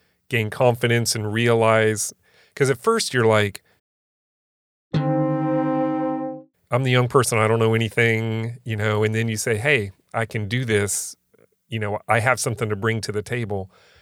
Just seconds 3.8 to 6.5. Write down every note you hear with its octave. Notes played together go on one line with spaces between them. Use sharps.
D3 D#3 C4 D#4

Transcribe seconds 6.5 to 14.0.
I'm the young person, I don't know anything, you know, and then you say, hey, I can do this. You know, I have something to bring to the table.